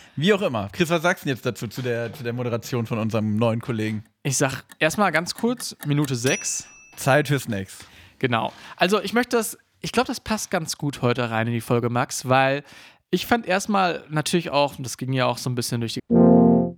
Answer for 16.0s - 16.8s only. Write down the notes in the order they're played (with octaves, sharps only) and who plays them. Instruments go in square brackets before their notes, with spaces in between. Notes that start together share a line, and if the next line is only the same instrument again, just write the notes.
[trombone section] F2 C3 F3 [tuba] A#3